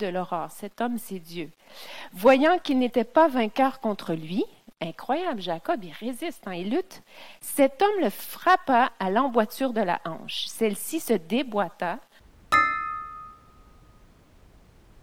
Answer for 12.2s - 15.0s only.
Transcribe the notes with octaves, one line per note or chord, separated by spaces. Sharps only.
D#6 E6 A6 C7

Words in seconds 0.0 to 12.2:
de l'aurore. Cet homme, c'est Dieu. Voyant qu'il n'était pas vainqueur contre lui, Incroyable, Jacob, il résiste, hein, il lutte. Cet homme le frappa à l'emboîture de la hanche. Celle-ci se déboîta